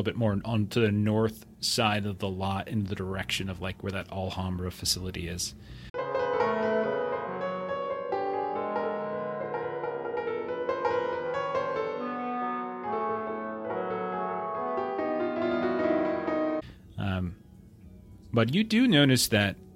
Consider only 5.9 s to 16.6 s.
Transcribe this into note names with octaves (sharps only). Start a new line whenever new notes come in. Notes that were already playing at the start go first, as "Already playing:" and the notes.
B4
C#3 C5
C5
B4
A4
A3 A#4
B4
C#3 B4
C5
F#3
C#5
G2 C#5
C5
D3 G4
G#4
G#3 A4
A#4
A4
D3
B4
C#2 C5
A#4
B4
C#2 A#4
A#4
A#4
C#2 A4
B4
F3 C5
A#4
B4
D#3 B4
C#5
G2 C5
A4
B3
F#3
A3 G#4
A4
G#4
A4
G#4
A2 A4
B4
F#3 A#4
A4
A3 G#4
A4
G#4
B3 G#4
G4
B3 D#4
F4
E4
G3 F4
F4
F#4
D#4
D#3 E4
E4
D3 D#4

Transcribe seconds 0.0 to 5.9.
bit more onto the north side of the lot, in the direction of like where that Alhambra facility is.